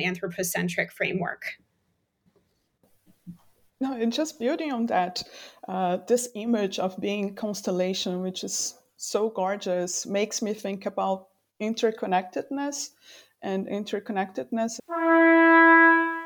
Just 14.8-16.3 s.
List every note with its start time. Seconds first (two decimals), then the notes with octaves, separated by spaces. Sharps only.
14.91 E4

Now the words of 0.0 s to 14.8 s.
anthropocentric framework. No, and just building on that, uh, this image of being constellation, which is so gorgeous, makes me think about interconnectedness, and interconnectedness